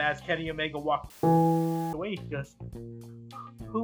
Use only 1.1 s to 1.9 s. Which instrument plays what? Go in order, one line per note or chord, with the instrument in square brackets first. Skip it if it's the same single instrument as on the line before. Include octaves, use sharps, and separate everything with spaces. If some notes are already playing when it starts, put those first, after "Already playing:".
[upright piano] E3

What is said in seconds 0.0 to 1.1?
as Kenny Omega walked